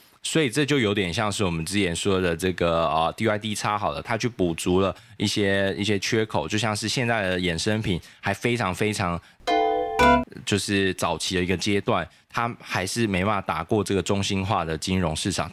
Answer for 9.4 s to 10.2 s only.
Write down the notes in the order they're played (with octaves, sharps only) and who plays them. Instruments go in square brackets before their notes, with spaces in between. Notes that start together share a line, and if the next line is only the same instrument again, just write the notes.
[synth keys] D#4 B4 [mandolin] F4 [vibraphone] A4 G5
[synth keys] C#2 [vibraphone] B3 E5 [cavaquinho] B4 F5